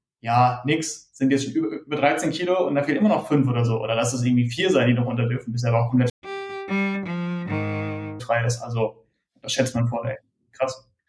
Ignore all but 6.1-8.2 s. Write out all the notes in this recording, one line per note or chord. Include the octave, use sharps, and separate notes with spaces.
G4
G3
F3
G#2 D#3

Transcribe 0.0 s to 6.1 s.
ja, nix, sind jetzt schon über, über 13 Kilo und da fehlen immer noch 5 oder so. Oder lass es irgendwie 4 sein, die noch runter dürfen, bis er aber auch komplett